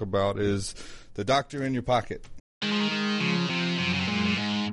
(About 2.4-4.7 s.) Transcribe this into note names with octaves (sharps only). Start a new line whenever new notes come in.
D#3 G#3
F3
D#3
G#3
C#3 F3
C3 F3
F#2 C3
C#3
C3
A#2 G#3
A#2
G#2 G#3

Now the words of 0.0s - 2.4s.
about is the doctor in your pocket.